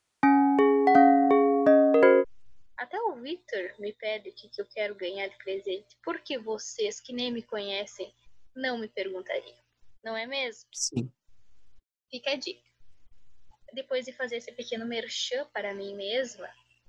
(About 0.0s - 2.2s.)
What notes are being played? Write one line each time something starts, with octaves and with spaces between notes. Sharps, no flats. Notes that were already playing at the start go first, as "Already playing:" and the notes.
C#4 G#5
G#4
F#5
C#4 F5
G#4
C#4 D#5
A#4
F#4 C5